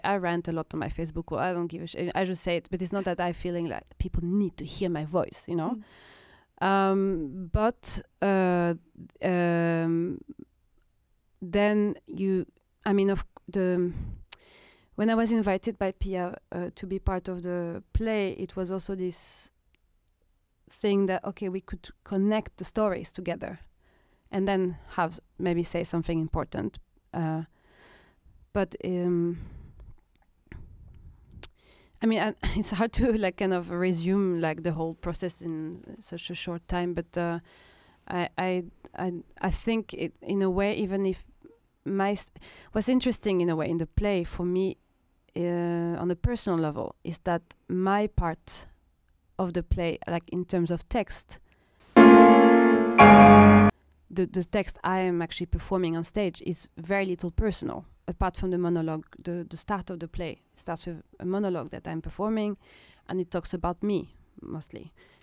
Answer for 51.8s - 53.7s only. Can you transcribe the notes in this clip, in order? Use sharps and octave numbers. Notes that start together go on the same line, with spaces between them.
A3 A#3 C#4 F4
G1 G#3 F5 G#5 C#6 D7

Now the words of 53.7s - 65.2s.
the the text I am actually performing on stage is very little personal. Apart from the monologue, the the start of the play it starts with a monologue that I'm performing, and it talks about me mostly,